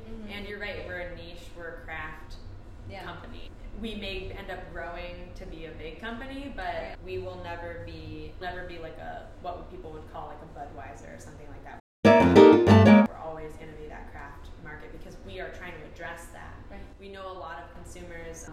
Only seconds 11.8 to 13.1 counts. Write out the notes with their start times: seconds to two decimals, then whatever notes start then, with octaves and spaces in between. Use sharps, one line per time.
12.05 A#3 C#5 D5 E5
12.20 F2 F4
12.36 A#3 D4 D#4 G4 A4
12.53 F4
12.67 G2 A3 A#4 A5
12.85 G#3 A#3 C#5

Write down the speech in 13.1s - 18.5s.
We're always going to be that craft market because we are trying to address that. Right. We know a lot of consumers.